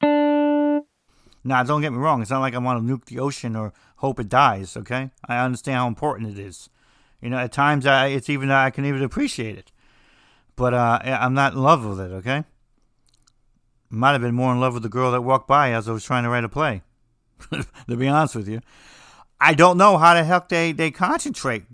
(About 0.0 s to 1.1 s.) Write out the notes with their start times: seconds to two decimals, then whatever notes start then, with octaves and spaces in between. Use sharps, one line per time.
0.03 D4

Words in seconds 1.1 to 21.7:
Now, don't get me wrong. It's not like I want to nuke the ocean or hope it dies. Okay, I understand how important it is. You know, at times I, it's even I can even appreciate it, but uh, I'm not in love with it. Okay, might have been more in love with the girl that walked by as I was trying to write a play. to be honest with you. I don't know how the heck they, they concentrate.